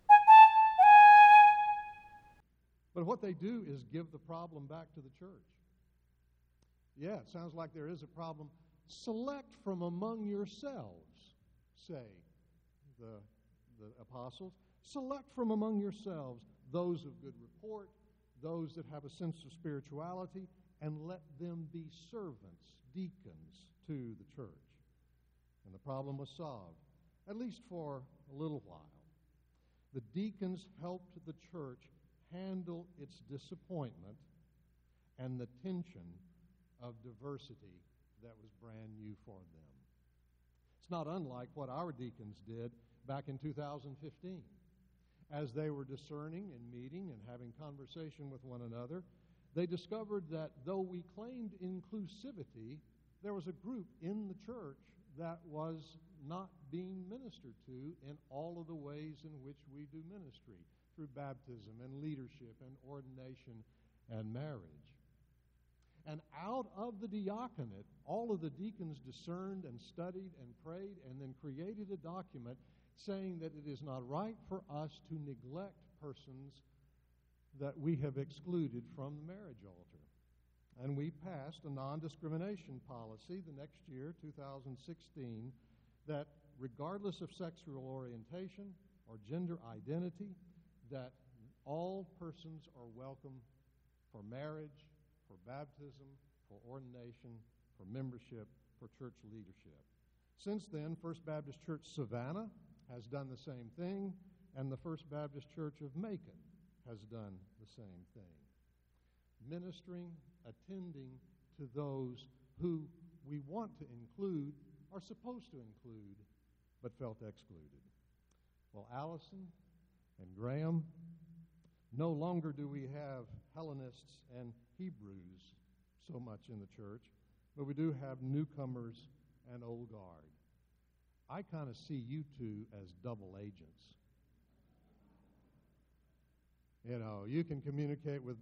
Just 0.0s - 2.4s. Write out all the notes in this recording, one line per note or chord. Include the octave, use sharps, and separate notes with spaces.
G#5
A5
F#5
G#5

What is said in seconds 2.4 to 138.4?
But what they do is give the problem back to the church. Yeah, it sounds like there is a problem. Select from among yourselves, say the, the apostles. Select from among yourselves those of good report, those that have a sense of spirituality, and let them be servants, deacons to the church. And the problem was solved, at least for a little while. The deacons helped the church handle its disappointment and the tension of diversity that was brand new for them. It's not unlike what our deacons did back in 2015. As they were discerning and meeting and having conversation with one another, they discovered that though we claimed inclusivity, there was a group in the church that was not being ministered to in all of the ways in which we do ministry through baptism and leadership and ordination and marriage. And out of the diaconate, all of the deacons discerned and studied and prayed and then created a document saying that it is not right for us to neglect persons that we have excluded from the marriage altar. And we passed a non discrimination policy the next year, 2016, that regardless of sexual orientation or gender identity, that all persons are welcome for marriage, for baptism, for ordination, for membership, for church leadership. Since then, First Baptist Church Savannah has done the same thing, and the First Baptist Church of Macon has done the same thing. Ministering, attending to those who we want to include, are supposed to include, but felt excluded. Well, Allison and Graham, no longer do we have Hellenists and Hebrews so much in the church, but we do have newcomers and old guard. I kind of see you two as double agents. You know, you can communicate with